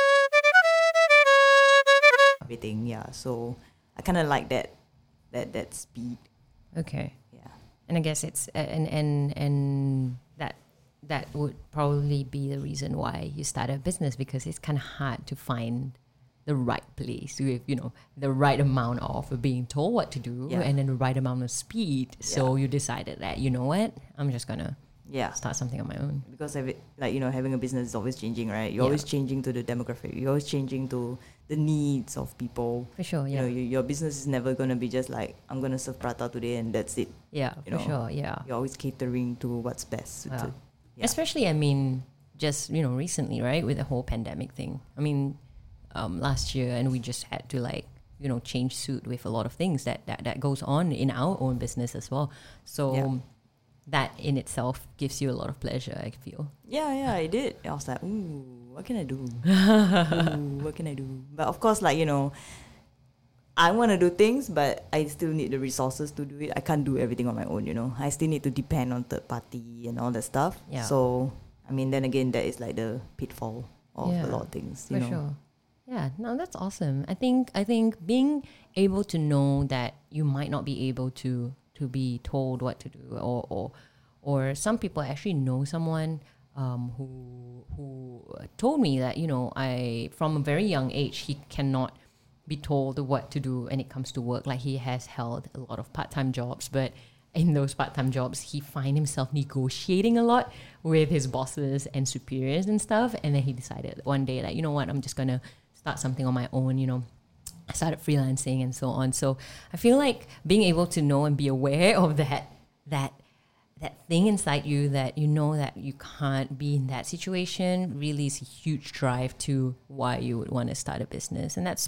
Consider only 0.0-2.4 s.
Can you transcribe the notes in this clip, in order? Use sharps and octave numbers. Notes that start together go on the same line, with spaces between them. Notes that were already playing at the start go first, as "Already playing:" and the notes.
Already playing: C#5
D5
D5
F#5
E5
E5
D5
C#5
C#5
D5
B4
C#5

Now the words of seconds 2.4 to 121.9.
Everything. Yeah. So I kind of like that, that that speed. Okay. Yeah. And I guess it's and and and that that would probably be the reason why you start a business because it's kind of hard to find the right place with you know the right amount of being told what to do Yeah. and then the right amount of speed. So you decided that you know what I'm just gonna Yeah. start something on my own. Because of it, like you know, having a business is always changing, right? You're Yeah. always changing to the demographic. You're always changing to the needs of people. For sure, You yeah, know, you, your business is never gonna be just like I'm gonna serve prata today and that's it. yeah, you for know, sure, yeah. You're always catering to what's best. Wow. Yeah. Especially, I mean, just you know, recently, right, with the whole pandemic thing. I mean, um, last year, and we just had to like you know change suit with a lot of things that that, that goes on in our own business as well. So Yeah. that in itself gives you a lot of pleasure. I feel. Yeah, yeah, I did. I was like, ooh, what can I do? ooh, what can I do? But of course, like you know, I want to do things, but I still need the resources to do it. I can't do everything on my own. You know, I still need to depend on third party and all that stuff. Yeah. So, I mean, then again, that is like the pitfall of Yeah, a lot of things. For You know. sure. Yeah, no, that's awesome. I think I think being able to know that you might not be able to to be told what to do, or or, or some people actually know someone um, who who told me that you know I from a very young age he cannot be told what to do when it comes to work. Like he has held a lot of part time jobs, but in those part time jobs, he find himself negotiating a lot with his bosses and superiors and stuff. And then he decided one day, like, you know what, I'm just gonna start something on my own. You know, I started freelancing and so on. So I feel like being able to know and be aware of that that that thing inside you that you know that you can't be in that situation really is a huge drive to why you would want to start a business and that's